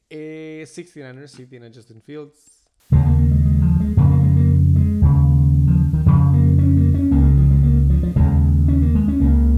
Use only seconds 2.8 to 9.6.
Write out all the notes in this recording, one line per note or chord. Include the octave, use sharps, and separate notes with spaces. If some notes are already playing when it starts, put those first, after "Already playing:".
D#2 C#3 G#3
A#3
A#3
G#3
G#3
F3
G#3
F2 C#3 A#3
A#3
G#3
A#3
G#3
D#2 C#3
F3
D#3
F2 C#3 F3
A#3
C#4
A#3
C#4
C#2 C#3 A#3
G#3
F3
G#3
A#3
F3
F3
D#2 C#3 G#3
C#4
A#3
G#3
C#4
C#2 C#3 A#3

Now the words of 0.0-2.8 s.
Eh, 69ers sí tiene a Justin Fields.